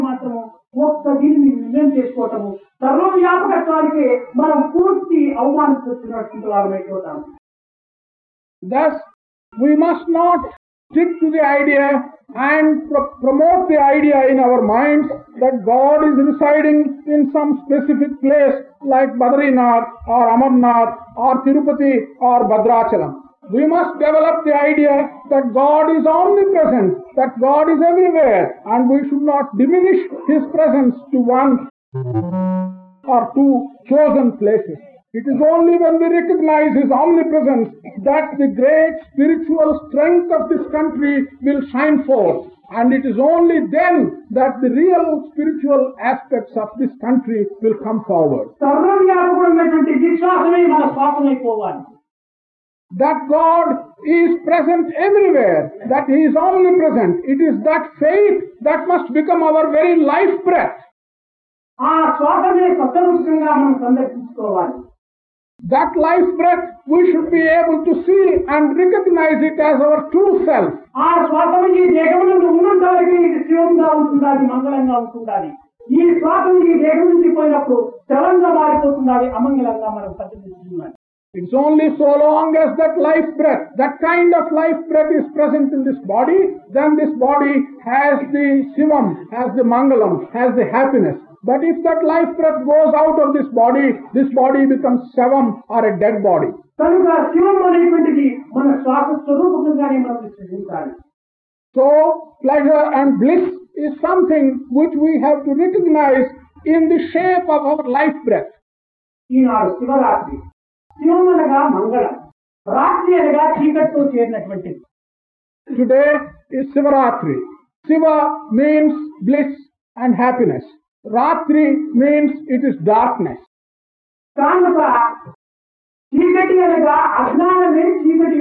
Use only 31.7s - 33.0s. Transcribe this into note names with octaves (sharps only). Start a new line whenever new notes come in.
C3
B2
A2
F3
F#3